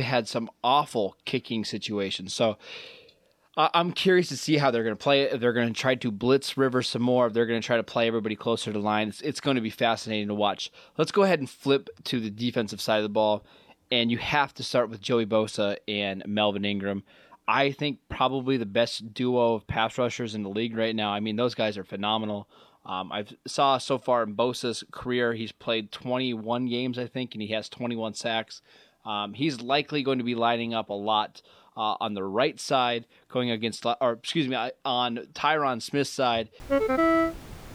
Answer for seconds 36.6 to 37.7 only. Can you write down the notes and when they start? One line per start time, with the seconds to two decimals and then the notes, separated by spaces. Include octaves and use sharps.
36.71 C#4
36.80 A4
36.88 C4
36.97 E4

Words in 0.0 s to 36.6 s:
had some awful kicking situations. So I'm curious to see how they're going to play it. If they're going to try to blitz Rivers some more, if they're going to try to play everybody closer to line, it's, it's going to be fascinating to watch. Let's go ahead and flip to the defensive side of the ball, and you have to start with Joey Bosa and Melvin Ingram. I think probably the best duo of pass rushers in the league right now. I mean, those guys are phenomenal. Um, I've saw so far in Bosa's career, he's played 21 games, I think, and he has 21 sacks. Um, he's likely going to be lining up a lot uh, on the right side, going against, or excuse me, on Tyron Smith's side.